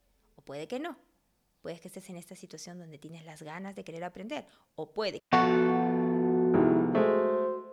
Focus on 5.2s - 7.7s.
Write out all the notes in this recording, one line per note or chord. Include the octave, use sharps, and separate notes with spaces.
F3 B3 F#4 A4
C2 D#3 G#3 E4
G#3 A3 C5